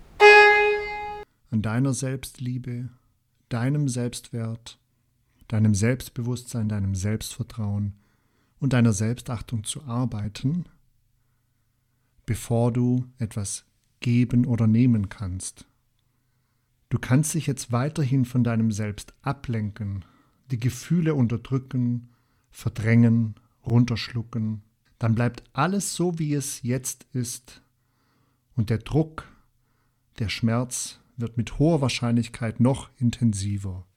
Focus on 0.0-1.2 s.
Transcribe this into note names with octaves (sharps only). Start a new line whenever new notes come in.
G#4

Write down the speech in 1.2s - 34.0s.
an deiner Selbstliebe, deinem Selbstwert, deinem Selbstbewusstsein, deinem Selbstvertrauen und deiner Selbstachtung zu arbeiten, bevor du etwas geben oder nehmen kannst. Du kannst dich jetzt weiterhin von deinem Selbst ablenken, die Gefühle unterdrücken, verdrängen, runterschlucken, dann bleibt alles so, wie es jetzt ist. Und der Druck, der Schmerz wird mit hoher Wahrscheinlichkeit noch intensiver.